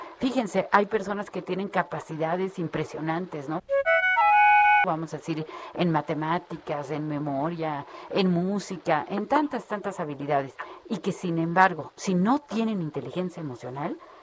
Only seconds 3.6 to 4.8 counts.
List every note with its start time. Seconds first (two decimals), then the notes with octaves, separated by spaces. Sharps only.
3.70 C#5
3.86 E5 F#5
4.01 F#5
4.16 E5 G#5 A#5
4.31 F#5
4.63 F#5